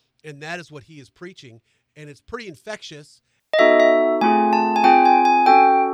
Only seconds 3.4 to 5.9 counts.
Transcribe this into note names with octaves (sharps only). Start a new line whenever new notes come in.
D#5
B3 D#4 F#4 A4 E5
E5
A3 C4 F4 G#4 G#5
A5
G#5
C4 F4 G#4 G5
G#5
G#5
C#4 F#4 A4 G5